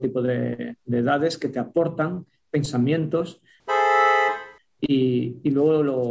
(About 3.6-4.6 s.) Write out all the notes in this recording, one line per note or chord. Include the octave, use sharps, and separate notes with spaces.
G#4 A4 C5 E5 B5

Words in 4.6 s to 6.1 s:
y, luego